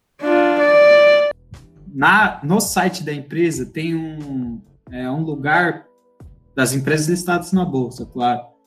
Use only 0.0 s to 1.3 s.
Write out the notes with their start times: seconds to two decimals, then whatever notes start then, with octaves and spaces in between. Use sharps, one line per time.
0.22 D4 F4
0.59 D5